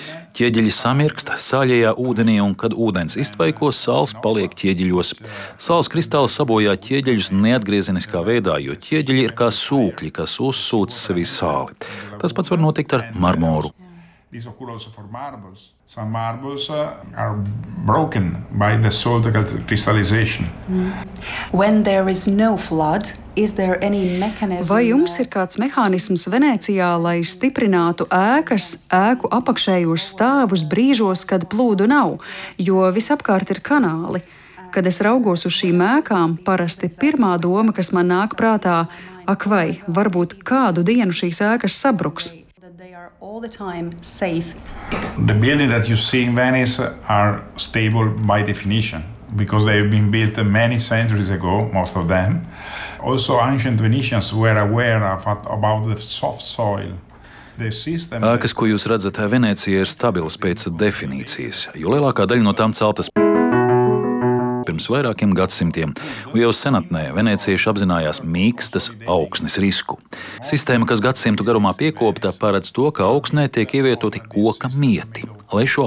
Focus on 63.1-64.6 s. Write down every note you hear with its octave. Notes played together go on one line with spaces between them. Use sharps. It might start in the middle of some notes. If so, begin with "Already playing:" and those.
G#3 E4
B3
B2 F#4
B2
G#3
B3
B2
B2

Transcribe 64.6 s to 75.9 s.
pirms vairākiem gadsimtiem, un jau senatnē venecieši apzinājās mīkstas augsnes risku. Sistēma, kas gadsimtu garumā piekopta, paredz to, ka augsnē tiek ievietoti koka mieti, lai šo